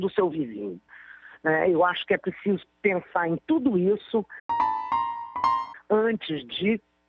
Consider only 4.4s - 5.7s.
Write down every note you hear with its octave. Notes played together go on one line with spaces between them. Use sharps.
A#5
A5 B5
A#5 C6
B5
A#5 C6